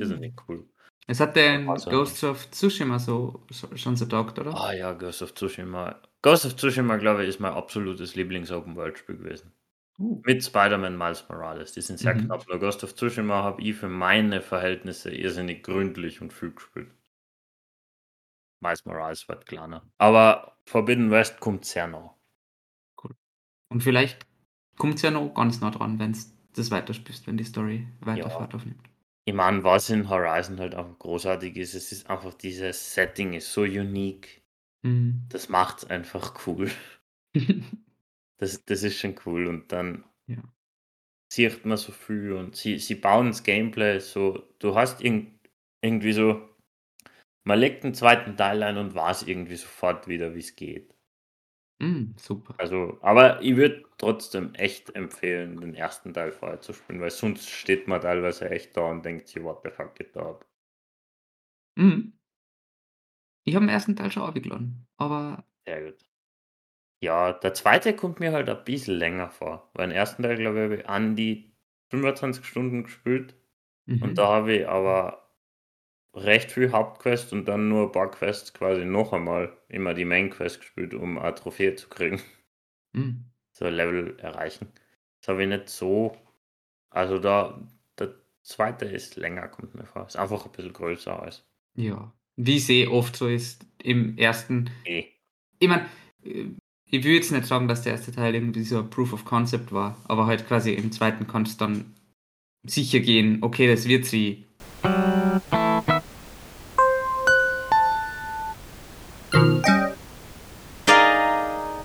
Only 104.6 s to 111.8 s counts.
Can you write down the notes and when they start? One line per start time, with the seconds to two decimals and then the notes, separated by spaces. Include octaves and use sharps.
104.85 F#3 G3
105.53 E3 A3 E4
105.88 D#3 B3 E5 E6
106.78 C5
107.27 F#6
107.72 A5
109.32 B2 D#3 F3 F6
109.64 G3 C#4 D#5 G5
110.87 D#4 G#4 A#4 D5 D#5 F5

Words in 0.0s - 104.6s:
irrsinnig cool. Es hat den also, Ghost of Tsushima so, so schon so taugt, oder? Ah ja, Ghost of Tsushima. Ghost of Tsushima, glaube ich, ist mein absolutes Lieblings-Open-World-Spiel gewesen. Uh. Mit Spider-Man Miles Morales. Die sind sehr mhm. knapp. Nur Ghost of Tsushima habe ich für meine Verhältnisse irrsinnig gründlich und viel gespielt. Miles Morales wird kleiner. Aber Forbidden West kommt sehr nah. Cool. Und vielleicht kommt es ja noch ganz nah dran, wenn es das weiterspielst, wenn die Story weiter ja. Fahrt aufnimmt. Ich meine, was in Horizon halt auch großartig ist, es ist einfach dieses Setting ist so unique. Mhm. Das macht's einfach cool. das, das ist schon cool. Und dann ja. sieht man so viel und sie, sie bauen das Gameplay so, du hast irg irgendwie so, man legt einen zweiten Teil ein und weiß irgendwie sofort wieder, wie es geht. Mm, super. Also, aber ich würde trotzdem echt empfehlen, den ersten Teil vorher zu spielen, weil sonst steht man teilweise echt da und denkt sich, what the fuck geht da ab. Mm. Ich habe den ersten Teil schon aufgeladen, aber. Sehr gut. Ja, der zweite kommt mir halt ein bisschen länger vor, weil den ersten Teil, glaube ich, habe ich an die 25 Stunden gespielt. Mhm. Und da habe ich aber recht viel Hauptquest und dann nur ein paar Quests quasi noch einmal immer die Main Quest gespielt, um eine Trophäe zu kriegen. Mhm. So ein Level erreichen. Das habe ich nicht so. Also da, der zweite ist länger, kommt mir vor. Ist einfach ein bisschen größer als. Ja. Wie es eh oft so ist, im ersten. Eh. Ich meine, ich will jetzt nicht sagen, dass der erste Teil irgendwie so ein Proof of Concept war, aber halt quasi im zweiten kannst du dann sicher gehen, okay, das wird sie